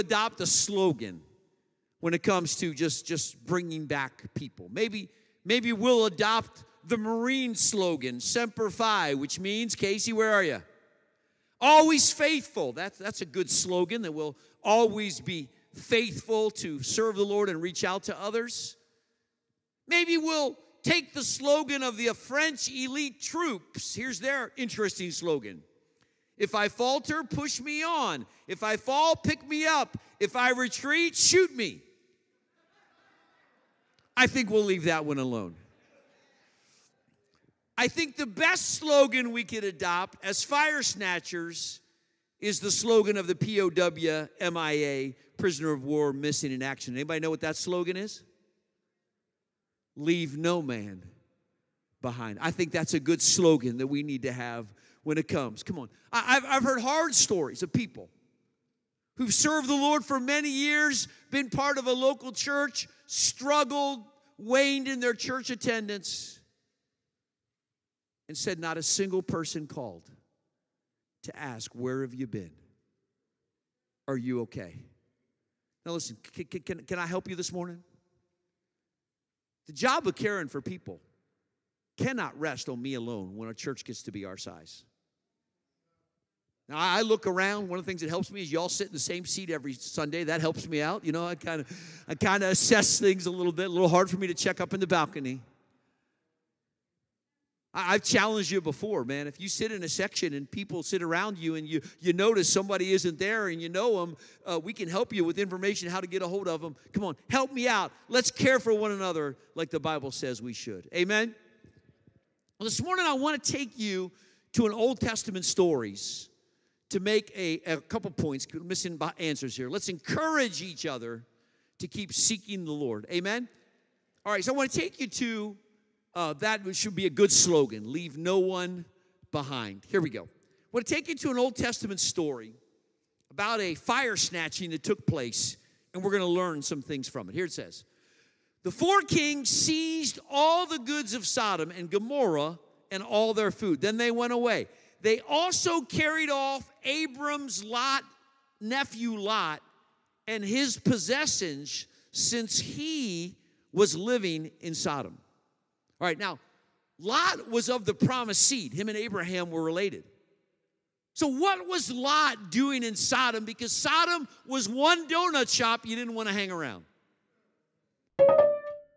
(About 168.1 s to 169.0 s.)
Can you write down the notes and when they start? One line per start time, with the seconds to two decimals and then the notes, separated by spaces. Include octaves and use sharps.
168.19 C#5
168.29 D#5
168.38 D5